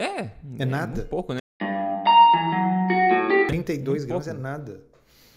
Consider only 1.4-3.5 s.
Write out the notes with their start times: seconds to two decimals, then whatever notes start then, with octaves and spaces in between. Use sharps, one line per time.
1.61 G2
2.07 A#5
2.34 E3
2.52 F#3
2.90 F#4
3.11 A2
3.30 G4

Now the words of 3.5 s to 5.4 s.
32 um gramas pouco. é nada.